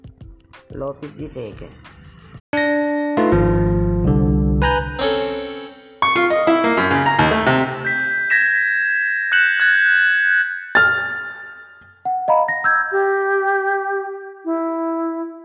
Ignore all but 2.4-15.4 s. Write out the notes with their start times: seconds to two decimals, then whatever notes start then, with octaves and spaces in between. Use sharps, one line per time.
2.53 D4 A#6
3.17 A3 D#4 F4 B4
3.32 G#1 F3
4.04 C2 D3
4.62 B4 G#5 A#5 F#6 G6
4.99 C4 C#4 A4
6.02 C#6
6.16 F4
6.30 D#5
6.47 E4
6.64 A#3
6.77 F#2
6.91 C#3
7.06 A#5
7.19 D#2
7.31 A3
7.46 C3
7.85 G6 B6
8.30 G#6 A#6 B6 E7
9.32 F#6 G6 C#7 E7 F#7
9.60 F#6 G#6 A6
10.75 F6 A6
12.05 F#5
12.28 D#5 F5 A#5 B5
12.48 A#6
12.64 E6 G6 G#6
12.92 G4
14.45 E4